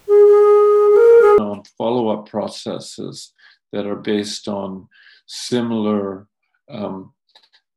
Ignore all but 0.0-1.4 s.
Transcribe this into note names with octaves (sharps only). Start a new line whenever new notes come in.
G#4
G#4
G#4
A#4
G#4